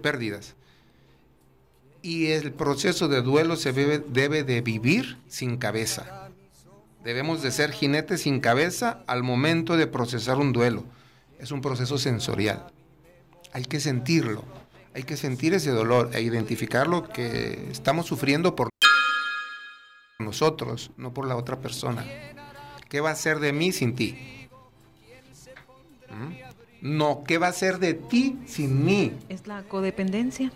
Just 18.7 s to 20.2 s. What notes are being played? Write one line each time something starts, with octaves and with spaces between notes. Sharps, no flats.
D#6 F6 G#6 D#7 G7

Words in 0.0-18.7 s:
pérdidas. Y el proceso de duelo se debe, debe de vivir sin cabeza. Debemos de ser jinetes sin cabeza al momento de procesar un duelo. Es un proceso sensorial. Hay que sentirlo, hay que sentir ese dolor e identificar lo que estamos sufriendo por